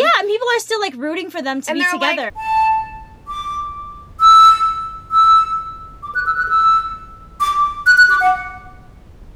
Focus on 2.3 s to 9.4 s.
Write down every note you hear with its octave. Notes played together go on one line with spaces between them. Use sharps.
A5
D6
E6
E6
D6
F#6
E6
F#6
E6
D6
F#6
F#6
D6
F#5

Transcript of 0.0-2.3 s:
yeah, and people are still like rooting for them to and be they're together.